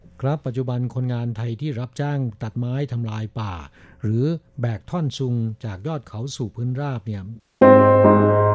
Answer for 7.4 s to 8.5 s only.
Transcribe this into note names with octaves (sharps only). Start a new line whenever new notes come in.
G#2 C4
G#2